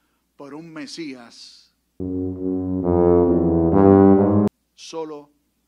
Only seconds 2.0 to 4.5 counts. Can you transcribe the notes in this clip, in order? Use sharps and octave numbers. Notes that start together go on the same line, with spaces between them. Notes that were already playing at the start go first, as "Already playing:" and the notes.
Already playing: F#2
F#2
F2
E2
G2
G#2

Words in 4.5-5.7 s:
solo